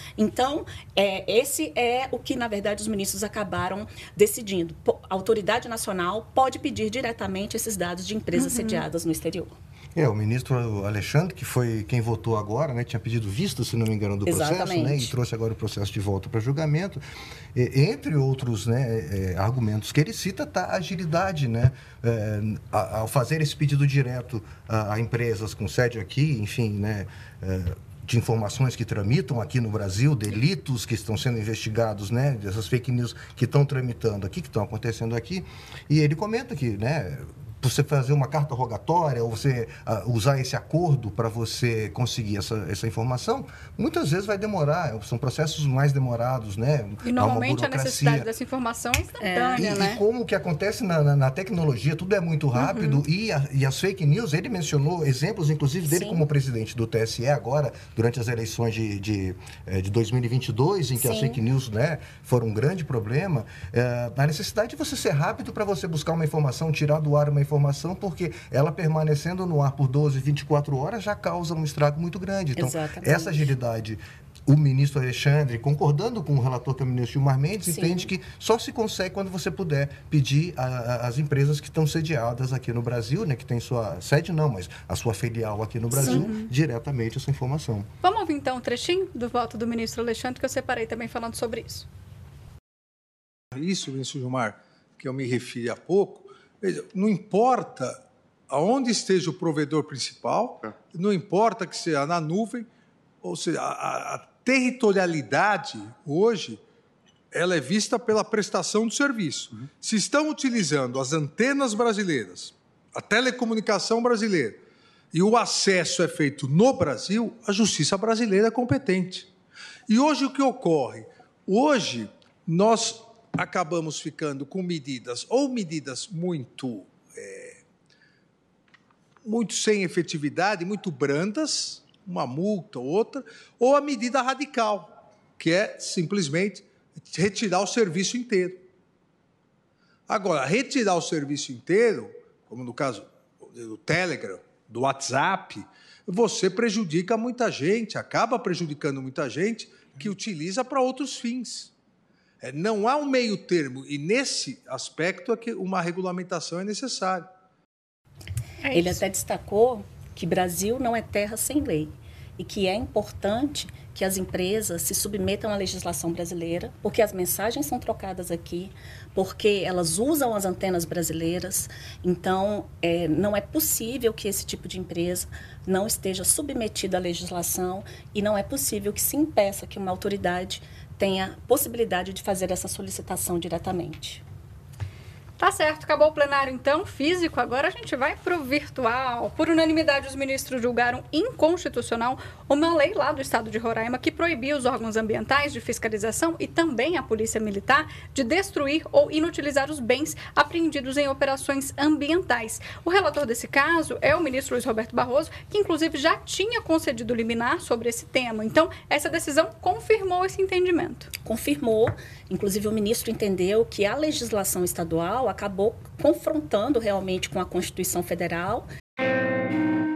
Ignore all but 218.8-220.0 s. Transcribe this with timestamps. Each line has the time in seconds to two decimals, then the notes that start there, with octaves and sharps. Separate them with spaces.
218.99 B1 A2 C4 C5
219.49 D#4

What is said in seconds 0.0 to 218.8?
Então, é, esse é o que, na verdade, os ministros acabaram decidindo. A autoridade nacional pode pedir diretamente esses dados de empresas uhum. sediadas no exterior. É, o ministro Alexandre, que foi quem votou agora, né, tinha pedido visto, se não me engano, do processo, né, e trouxe agora o processo de volta para julgamento. E, entre outros né, é, argumentos que ele cita, está a agilidade, né, é, ao fazer esse pedido direto a, a, empresas com sede aqui, enfim, né, é, de informações que tramitam aqui no Brasil, delitos que estão sendo investigados, né, dessas fake news que estão tramitando aqui, que estão acontecendo aqui. E ele comenta que, né, você fazer uma carta rogatória ou você uh, usar esse acordo para você conseguir essa, essa informação, muitas vezes vai demorar, são processos mais demorados, né? E normalmente a necessidade dessa informação é instantânea, é. e, né? E como que acontece na, na, na tecnologia, tudo é muito rápido uhum. e, a, e as fake news, ele mencionou exemplos, inclusive, dele Sim. como presidente do TSE agora, durante as eleições de, de, eh, de 2022, em que Sim. as fake news né, foram um grande problema, é, a necessidade de você ser rápido para você buscar uma informação, tirar do ar uma informação informação, porque ela permanecendo no ar por 12, 24 horas já causa um estrago muito grande. Então, Exatamente. essa agilidade o ministro Alexandre, concordando com o relator que é o ministro Gilmar Mendes, Sim. entende que só se consegue quando você puder pedir às empresas que estão sediadas aqui no Brasil, né, que tem sua sede não, mas a sua filial aqui no Brasil, Sim. diretamente essa informação. Vamos ouvir então um trechinho do voto do ministro Alexandre, que eu separei também falando sobre isso. Isso, ministro Gilmar, que eu me referi há pouco, Veja, não importa aonde esteja o provedor principal, é. não importa que seja na nuvem, ou seja, a, a, territorialidade hoje ela é vista pela prestação do serviço. Uhum. Se estão utilizando as antenas brasileiras, a telecomunicação brasileira, e o acesso é feito no Brasil, a justiça brasileira é competente. E hoje o que ocorre? Hoje nós acabamos ficando com medidas, ou medidas muito, é, muito sem efetividade, muito brandas, uma multa ou outra, ou a medida radical, que é simplesmente retirar o serviço inteiro. Agora, retirar o serviço inteiro, como no caso do Telegram, do WhatsApp, você prejudica muita gente, acaba prejudicando muita gente que utiliza para outros fins. É, não há um meio termo, e nesse aspecto é que uma regulamentação é necessária. É Ele até destacou que Brasil não é terra sem lei e que é importante que as empresas se submetam à legislação brasileira, porque as mensagens são trocadas aqui, porque elas usam as antenas brasileiras. Então, é, não é possível que esse tipo de empresa não esteja submetida à legislação e não é possível que se impeça que uma autoridade tenha possibilidade de fazer essa solicitação diretamente. Tá certo, acabou o plenário então, físico, agora a gente vai pro virtual. Por unanimidade, os ministros julgaram inconstitucional uma lei lá do estado de Roraima que proibia os órgãos ambientais de fiscalização e também a polícia militar de destruir ou inutilizar os bens apreendidos em operações ambientais. O relator desse caso é o ministro Luiz Roberto Barroso, que inclusive já tinha concedido liminar sobre esse tema. Então, essa decisão confirmou esse entendimento. Confirmou, inclusive o ministro entendeu que a legislação estadual acabou confrontando realmente com a Constituição Federal